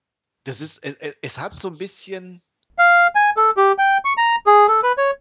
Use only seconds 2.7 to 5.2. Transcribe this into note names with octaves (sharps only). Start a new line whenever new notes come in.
F5
G#5
A4
G4
G5
C#6
A#5
G#4
A4
B4
C#5